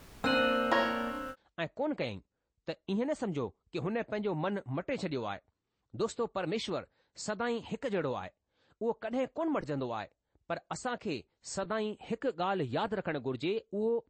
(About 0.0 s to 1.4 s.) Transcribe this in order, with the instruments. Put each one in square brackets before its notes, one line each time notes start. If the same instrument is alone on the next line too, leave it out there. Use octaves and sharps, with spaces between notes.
[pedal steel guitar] A#3 D4 [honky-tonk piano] C4 D#7 [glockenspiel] E6 F#6 F#7
[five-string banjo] A#4 C#5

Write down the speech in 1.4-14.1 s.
ऐं कोन कयईं त ईअं न समझो कि हुन पंहिंजो मन मटे छडि॒यो आहे दोस्तो परमेश्वर सदाई हिकु जहिड़ो आहे उहो कॾहिं कोन मटिजंदो आहे पर असां खे सदाई हिकु ॻाल्हि यादि रखणु घुर्जे उहो